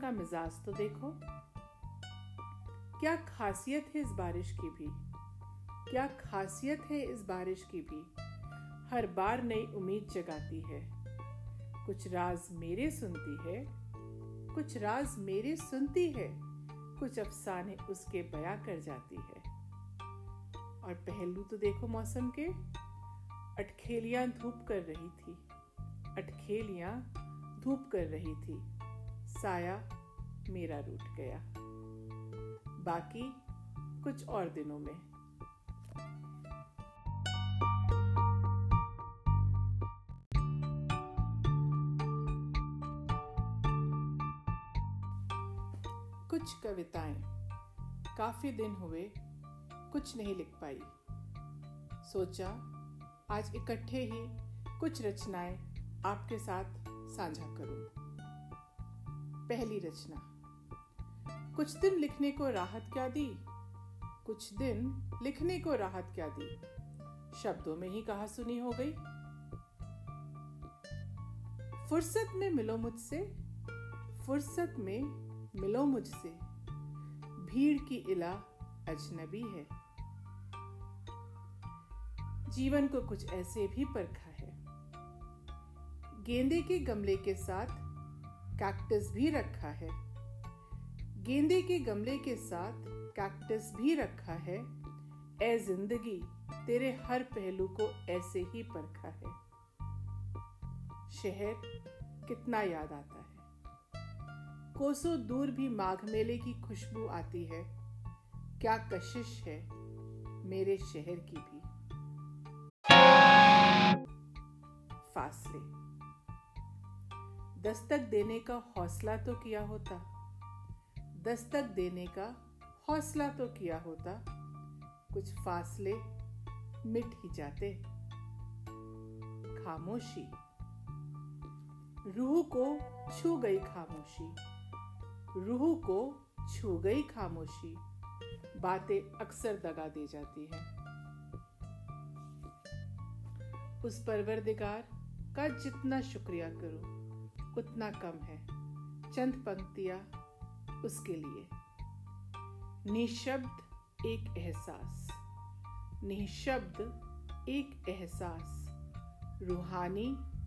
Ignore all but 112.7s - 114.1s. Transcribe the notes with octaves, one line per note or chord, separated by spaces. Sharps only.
F3 F#3 G#3 C4 A#4 C#5 G#5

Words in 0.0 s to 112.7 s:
का मिजाज तो देखो। क्या खासियत है इस बारिश की भी? क्या खासियत है इस बारिश की भी? हर बार नई उम्मीद जगाती है। कुछ राज मेरे सुनती है। कुछ राज मेरे सुनती है, कुछ अफसाने उसके बया कर जाती है। और पहलू तो देखो मौसम के। अटखेलियाँ धूप कर रही थी। अटखेलियाँ धूप कर रही थी। साया मेरा रूट गया। बाकी कुछ और दिनों में। कविताएँ काफ़ी दिन हुए, कुछ नहीं लिख पाई। सोचा, आज इकट्ठे ही कुछ रचनाएँ आपके साथ साझा करूँ। पहली रचना, कुछ दिन लिखने को राहत क्या दी? कुछ दिन लिखने को राहत क्या दी? शब्दों में ही कहा सुनी हो गई। फुर्सत में मिलो मुझसे, फुर्सत में मिलो मुझसे। भीड़ की इला अजनबी है। जीवन को कुछ ऐसे भी परखा है। गेंदे के गमले के साथ कैक्टस भी रखा है। गेंदे के गमले के साथ कैक्टस भी रखा है। ए ज़िंदगी, तेरे हर पहलू को ऐसे ही परखा है। शहर कितना याद आता कोसों दूर भी माघ मेले की खुशबू आती है। क्या कशिश है मेरे शहर की भी।